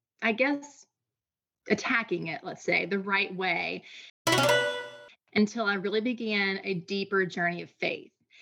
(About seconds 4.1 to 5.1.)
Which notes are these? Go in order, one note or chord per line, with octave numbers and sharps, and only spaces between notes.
E4
F#4
C#4
D4
B4